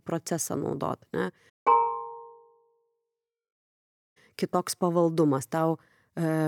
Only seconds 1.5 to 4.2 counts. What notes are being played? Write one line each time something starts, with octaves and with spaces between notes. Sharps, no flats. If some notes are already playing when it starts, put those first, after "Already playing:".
G#4 A#4 G#5 A#5 C6